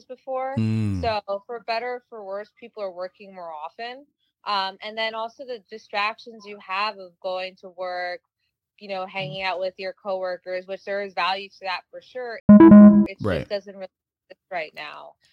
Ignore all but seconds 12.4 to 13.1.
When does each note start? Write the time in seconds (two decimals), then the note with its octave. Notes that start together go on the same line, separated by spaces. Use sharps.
12.49 G#3
12.60 E4
12.71 G#3